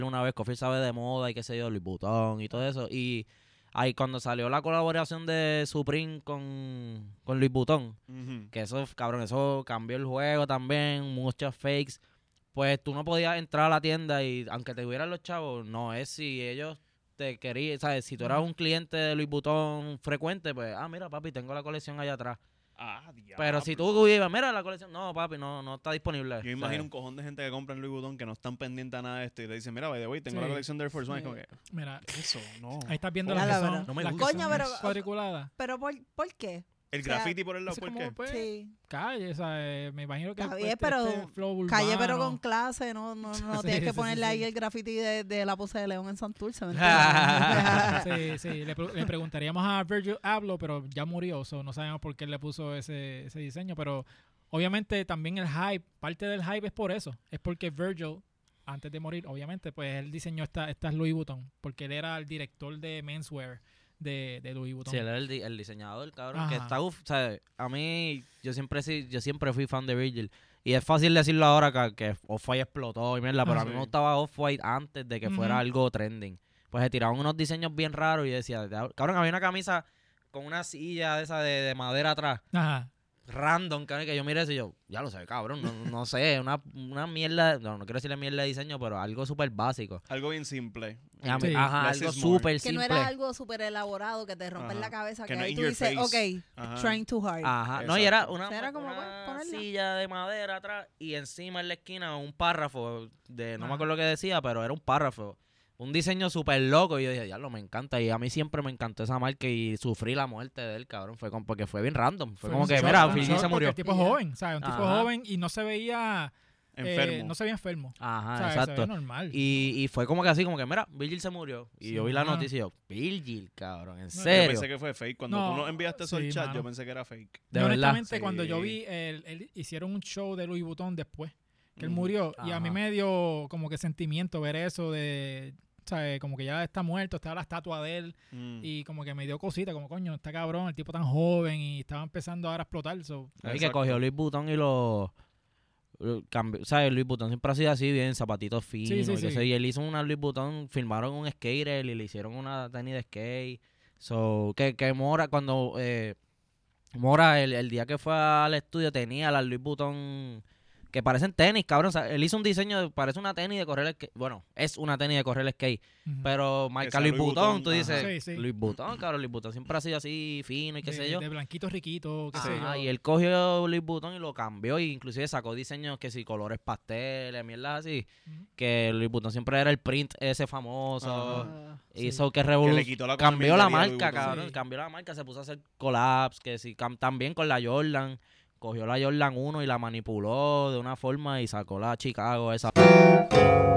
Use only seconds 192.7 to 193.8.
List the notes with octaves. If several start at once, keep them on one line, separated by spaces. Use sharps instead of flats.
E3 F#3 F4 G4
D2 G2 C#3